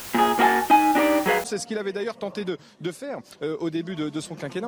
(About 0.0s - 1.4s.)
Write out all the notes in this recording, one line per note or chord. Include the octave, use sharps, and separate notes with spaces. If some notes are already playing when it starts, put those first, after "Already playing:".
A#2 G#4
A#3 F#4 A#4 E5 G#5 A5
D#4 G#5
D4 D#4 G4 D5
F#3 G#4 B4 F5